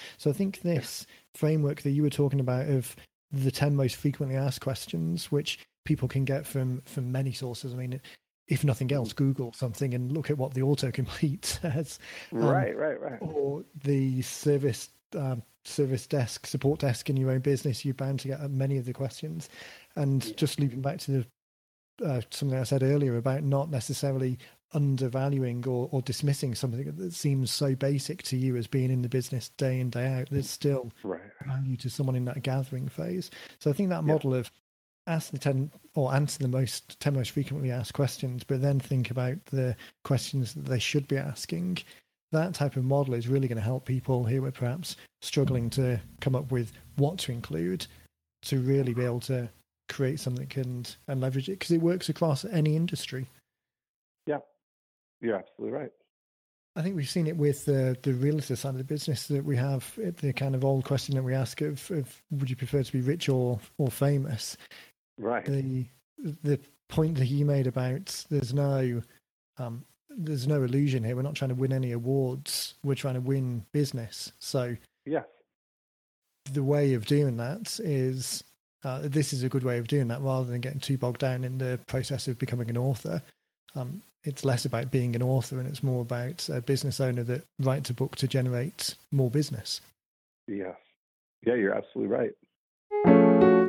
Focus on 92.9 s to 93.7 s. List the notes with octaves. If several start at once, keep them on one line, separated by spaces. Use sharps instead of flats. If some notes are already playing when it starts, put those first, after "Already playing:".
Already playing: G#4
F3 A3 C#4
F#4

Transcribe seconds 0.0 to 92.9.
So I think this framework that you were talking about of the 10 most frequently asked questions, which people can get from, from many sources. I mean, if nothing else, Google something and look at what the autocomplete says. Um, right, right, right. Or the service um, service desk, support desk in your own business, you're bound to get many of the questions. And just leaping back to the uh, something I said earlier about not necessarily undervaluing or, or dismissing something that seems so basic to you as being in the business day in day out there's still right. value to someone in that gathering phase so i think that model yeah. of ask the 10 or answer the most 10 most frequently asked questions but then think about the questions that they should be asking that type of model is really going to help people who are perhaps struggling to come up with what to include to really be able to create something and and leverage it because it works across any industry yeah you're absolutely right. I think we've seen it with the the realtor side of the business that we have the kind of old question that we ask of, of would you prefer to be rich or or famous? Right. The the point that he made about there's no um, there's no illusion here. We're not trying to win any awards. We're trying to win business. So yes, the way of doing that is uh, this is a good way of doing that rather than getting too bogged down in the process of becoming an author. Um, it's less about being an author and it's more about a business owner that writes a book to generate more business. Yes. Yeah, you're absolutely right.